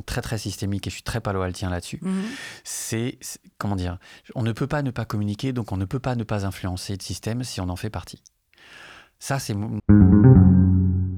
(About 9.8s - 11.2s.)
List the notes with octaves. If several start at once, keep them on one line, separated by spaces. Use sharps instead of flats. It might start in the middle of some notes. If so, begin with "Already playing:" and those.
G#2
F#2
G#2
C3
F#2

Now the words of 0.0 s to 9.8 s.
très très systémique et je suis très palo-altien là-dessus. Mhm. C'est c'est- comment dire On ne peut pas ne pas communiquer, donc on ne peut pas ne pas influencer le système si on en fait partie. Ça, c'est